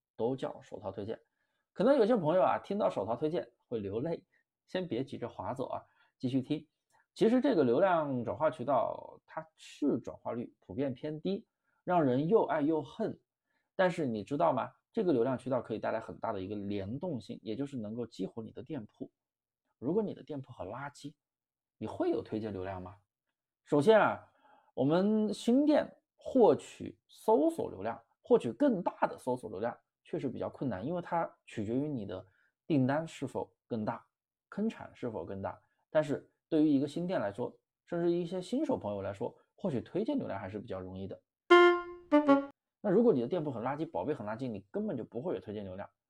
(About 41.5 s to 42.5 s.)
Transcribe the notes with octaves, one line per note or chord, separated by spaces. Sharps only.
F4
D4
C#4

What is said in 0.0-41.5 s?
都叫手淘推荐，可能有些朋友啊听到手淘推荐会流泪，先别急着划走啊，继续听。其实这个流量转化渠道它是转化率普遍偏低，让人又爱又恨。但是你知道吗？这个流量渠道可以带来很大的一个联动性，也就是能够激活你的店铺。如果你的店铺很垃圾，你会有推荐流量吗？首先啊，我们新店获取搜索流量，获取更大的搜索流量。确实比较困难，因为它取决于你的订单是否更大，坑产是否更大。但是对于一个新店来说，甚至一些新手朋友来说，获取推荐流量还是比较容易的。